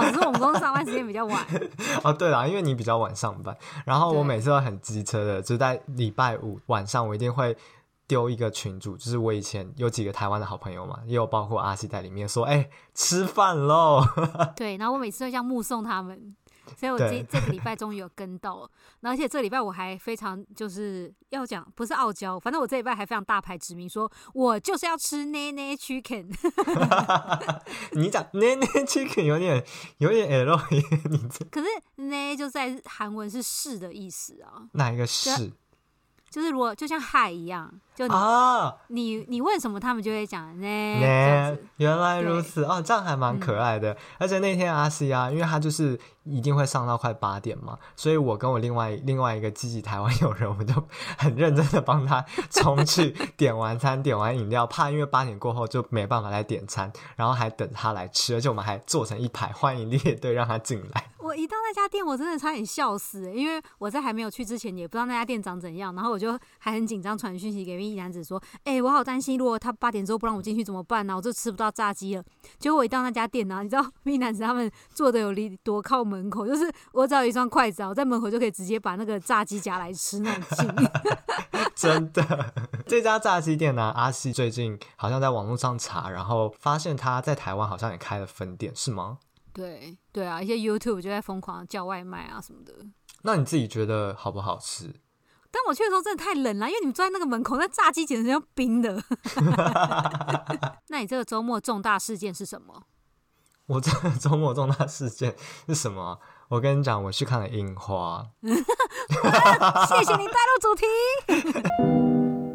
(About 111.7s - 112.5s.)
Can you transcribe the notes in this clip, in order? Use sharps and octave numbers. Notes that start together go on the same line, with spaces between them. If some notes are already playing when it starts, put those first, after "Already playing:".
Already playing: F5
D#3 G3 B3